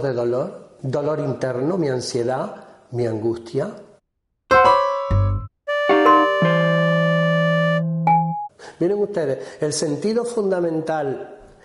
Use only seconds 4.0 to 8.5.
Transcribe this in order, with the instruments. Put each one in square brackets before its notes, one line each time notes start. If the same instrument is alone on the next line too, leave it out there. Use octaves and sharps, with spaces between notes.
[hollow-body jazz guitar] C5 [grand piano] F#5 E6
[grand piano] C#5 B5 D6
[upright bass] G1
[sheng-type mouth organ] D5
[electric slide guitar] D#4 F5 F#5 [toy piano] G4
[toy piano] A#4 C6
[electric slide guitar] E3 C5
[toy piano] G#5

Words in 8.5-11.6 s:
Miren ustedes, el sentido fundamental